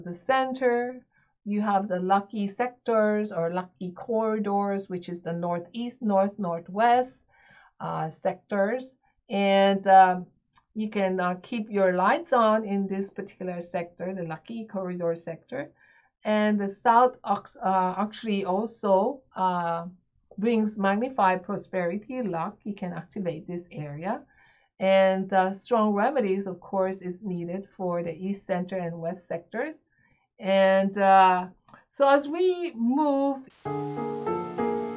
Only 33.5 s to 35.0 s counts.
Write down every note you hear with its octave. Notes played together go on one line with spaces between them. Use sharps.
D3 G#4
A#3 G#4
F3 A4
A#3 G#4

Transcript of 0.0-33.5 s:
the center. You have the lucky sectors or lucky corridors which is the northeast north northwest uh, sectors. And um, you can uh, keep your lights on in this particular sector, the lucky corridor sector. And the south uh, actually also uh, brings magnified prosperity, luck. You can activate this area. And uh, strong remedies, of course, is needed for the east center and west sectors. And uh, so as we move